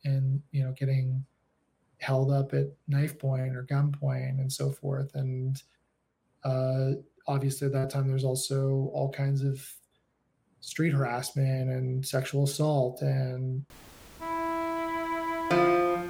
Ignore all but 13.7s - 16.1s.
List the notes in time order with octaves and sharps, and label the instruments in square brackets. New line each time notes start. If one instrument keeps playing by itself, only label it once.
[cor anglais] E4
[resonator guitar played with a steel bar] F3